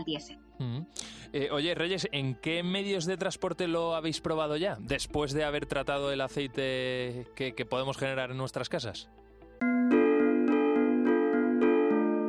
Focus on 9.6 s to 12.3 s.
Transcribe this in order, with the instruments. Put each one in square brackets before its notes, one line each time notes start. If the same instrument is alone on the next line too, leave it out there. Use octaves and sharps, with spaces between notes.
[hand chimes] B3
D4 F4 A4
B3
D4 F4 A4
B3
D4 F4 A4
B3
D4 F4 A4
A3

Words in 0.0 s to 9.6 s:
diésel. Eh, oye, Reyes, ¿en qué medios de transporte lo habéis probado ya después de haber tratado el aceite que, podemos generar en nuestras casas?